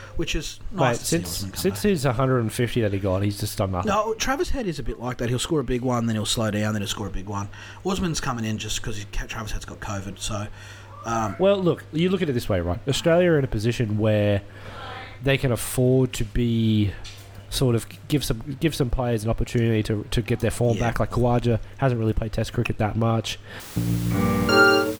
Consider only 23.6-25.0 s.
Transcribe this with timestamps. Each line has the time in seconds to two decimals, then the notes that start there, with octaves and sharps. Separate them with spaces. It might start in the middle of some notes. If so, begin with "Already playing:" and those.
23.76 A#1
24.10 G2 A#2
24.49 D#4 G4 A4 C#5 F6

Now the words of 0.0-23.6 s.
which is Mate, nice. to see since since back. his 150 that he got, he's just done nothing. No, Travis Head is a bit like that. He'll score a big one, then he'll slow down, then he'll score a big one. Usman's coming in just because Travis Head's got COVID, so um, Well, look, you look at it this way, right? Australia are in a position where they can afford to be sort of give some give some players an opportunity to, to get their form Yeah. back. Like Khawaja hasn't really played Test cricket that much.